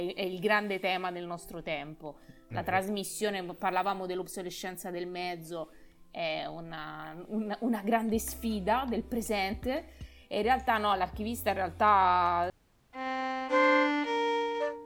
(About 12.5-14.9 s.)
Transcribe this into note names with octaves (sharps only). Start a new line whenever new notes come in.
C4
D4 C5
A#4
D5